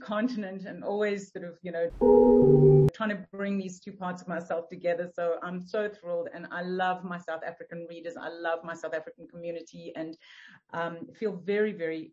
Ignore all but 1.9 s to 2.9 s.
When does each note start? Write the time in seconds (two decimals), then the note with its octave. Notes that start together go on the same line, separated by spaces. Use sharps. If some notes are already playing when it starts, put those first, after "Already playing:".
2.01 B3 G#4 A#4
2.22 G#4
2.42 D3 G4
2.62 G4